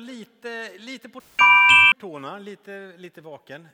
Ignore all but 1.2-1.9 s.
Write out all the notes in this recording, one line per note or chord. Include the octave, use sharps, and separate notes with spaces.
B5 D6 G6 D7 F7
E7 G7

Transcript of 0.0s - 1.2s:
lite, lite på